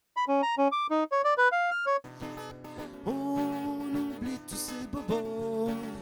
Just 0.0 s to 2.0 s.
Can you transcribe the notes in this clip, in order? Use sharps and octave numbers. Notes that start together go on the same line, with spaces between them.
B5
C#4
A#5
C#4
D6
D#4
C#5
D5
B4
F5
F6
C#5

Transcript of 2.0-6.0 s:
On oublie tous ces bobos,